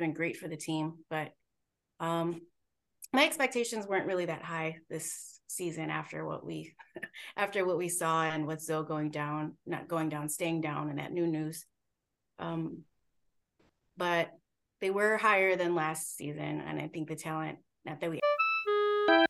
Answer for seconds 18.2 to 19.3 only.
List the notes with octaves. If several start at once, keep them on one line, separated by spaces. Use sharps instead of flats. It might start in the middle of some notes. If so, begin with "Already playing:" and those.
D5
E6
G#4
E4 G5